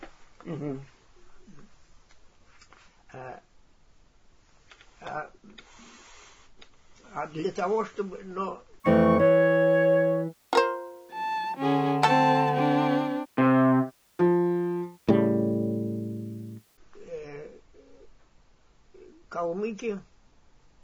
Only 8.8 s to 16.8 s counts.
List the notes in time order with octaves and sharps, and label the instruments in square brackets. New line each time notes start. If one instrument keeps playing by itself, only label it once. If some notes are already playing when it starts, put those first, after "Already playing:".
[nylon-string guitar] F2 E3 [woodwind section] A3 C#6
[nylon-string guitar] E3 [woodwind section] C#5
[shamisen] F4 A#4 C5
[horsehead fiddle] A5
[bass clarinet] D3 [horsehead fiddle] C#4 G#4
[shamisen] A3 A4 [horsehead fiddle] C4 A5
[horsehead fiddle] C4 D4
[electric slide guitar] C3
[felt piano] F3
[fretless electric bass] A2 C#3 G3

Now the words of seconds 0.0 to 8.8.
Угу. А, а, для того, чтобы, но